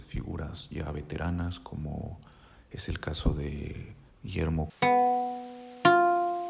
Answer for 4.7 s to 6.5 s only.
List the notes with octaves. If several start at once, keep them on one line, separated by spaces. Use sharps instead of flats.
B3
F4